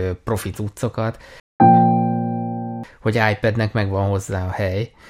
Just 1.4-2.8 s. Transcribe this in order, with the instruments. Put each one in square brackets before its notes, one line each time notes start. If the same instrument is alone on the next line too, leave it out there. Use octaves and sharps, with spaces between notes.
[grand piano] A#2 F3 G5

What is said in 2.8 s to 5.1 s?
hogy iPadnek megvan hozzá a hely,